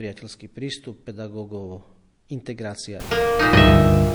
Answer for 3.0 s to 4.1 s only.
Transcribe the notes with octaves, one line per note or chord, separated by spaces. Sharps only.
A#3
A#2 D#4
C#2 G2 F#3 D#5 E5
C#2 G2 D3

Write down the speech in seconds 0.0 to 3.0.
priateľský prístup pedagógov, integrácia